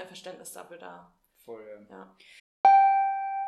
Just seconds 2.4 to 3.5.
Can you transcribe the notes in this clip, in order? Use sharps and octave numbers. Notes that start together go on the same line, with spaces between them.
G5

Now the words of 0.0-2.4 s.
mehr Verständnis dafür da. Voll, ja. ja